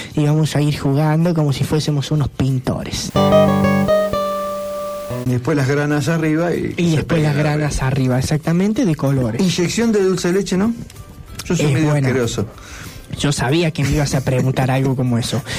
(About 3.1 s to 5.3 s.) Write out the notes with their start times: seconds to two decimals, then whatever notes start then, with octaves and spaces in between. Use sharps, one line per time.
3.15 G2 D3 G3 D5
3.32 D#5
3.48 C#5
3.64 C#5
3.88 D#5
4.13 D5
5.10 B2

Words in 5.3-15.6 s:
Y después las granas arriba y, Y después las granas arriba, exactamente, de colores. Inyección de dulce de leche, ¿no? Yo soy Es medio buena. asqueroso. Yo sabía que me ibas a preguntar algo como eso.